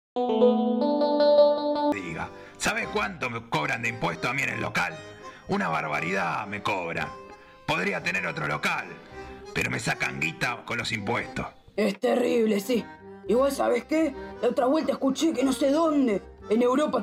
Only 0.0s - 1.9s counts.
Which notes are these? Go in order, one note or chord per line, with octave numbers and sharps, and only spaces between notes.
B3
A3
B3
D4
D4
D4
D4
D4
D4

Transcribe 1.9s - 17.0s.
diga? ¿Sabes cuánto me cobran de impuesto a mí en el local? Una barbaridad me cobran. Podría tener otro local, pero me sacan guita con los impuestos. Es terrible, sí. Igual, ¿sabes qué? La otra vuelta escuché que no sé dónde. En Europa